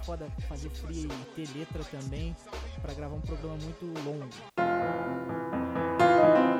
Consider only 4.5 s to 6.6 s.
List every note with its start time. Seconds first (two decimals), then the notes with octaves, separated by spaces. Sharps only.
4.58 F1 F4
4.82 E3
5.06 C3
5.29 E3
5.53 F2
5.75 E3
5.99 E3 F4
6.17 D#4
6.23 E3
6.35 C4